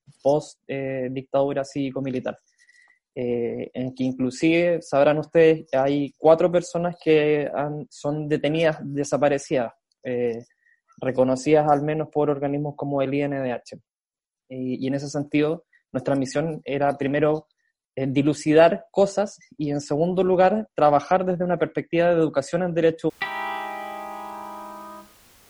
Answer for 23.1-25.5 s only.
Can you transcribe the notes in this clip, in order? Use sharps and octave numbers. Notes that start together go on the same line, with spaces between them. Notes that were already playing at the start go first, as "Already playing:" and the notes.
G#3 D#4 E4 G4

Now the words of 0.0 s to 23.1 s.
post-dictadura eh, cívico-militar. Eh, en que inclusive, sabrán ustedes, hay cuatro personas que son detenidas, desaparecidas, eh, reconocidas al menos por organismos como el INDH. Y, en ese sentido, nuestra misión era primero eh, dilucidar cosas y en segundo lugar, trabajar desde una perspectiva de educación en derechos